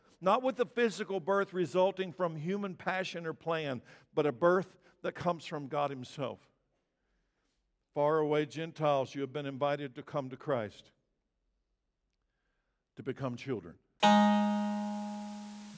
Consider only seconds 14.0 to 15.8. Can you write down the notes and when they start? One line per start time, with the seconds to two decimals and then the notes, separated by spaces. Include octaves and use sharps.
14.03 G#3 D#4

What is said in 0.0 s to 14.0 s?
not with a physical birth resulting from human passion or plan, but a birth that comes from God himself. Far away Gentiles, you have been invited to come to Christ, to become children